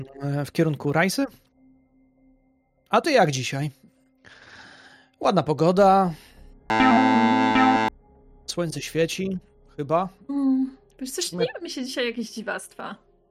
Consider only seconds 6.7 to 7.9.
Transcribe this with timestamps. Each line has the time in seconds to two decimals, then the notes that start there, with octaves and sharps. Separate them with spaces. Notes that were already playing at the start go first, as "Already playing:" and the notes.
Already playing: A2
6.80 C4
6.91 A#3
6.97 C4
7.15 A#3
7.32 C4
7.55 C4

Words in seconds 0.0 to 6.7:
e, w kierunku Rajsy. A ty jak dzisiaj? Ładna pogoda,